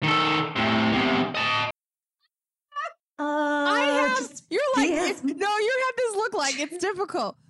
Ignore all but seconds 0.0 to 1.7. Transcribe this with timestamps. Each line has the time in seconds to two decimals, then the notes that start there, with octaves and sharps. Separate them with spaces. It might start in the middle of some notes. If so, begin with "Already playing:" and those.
0.04 D#3 A4
0.56 A2 C3
0.92 E2 C3
1.35 D#5 A5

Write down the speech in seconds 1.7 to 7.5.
Uh, I have. just you're like it's, no, you have this look like it's difficult.